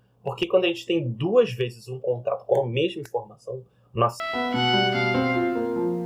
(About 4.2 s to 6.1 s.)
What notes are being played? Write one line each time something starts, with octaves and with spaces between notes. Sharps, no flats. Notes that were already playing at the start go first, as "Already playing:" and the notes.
Already playing: E5
B3
B2 F#5
G3
B2 F5
C4
F4
A#3
F3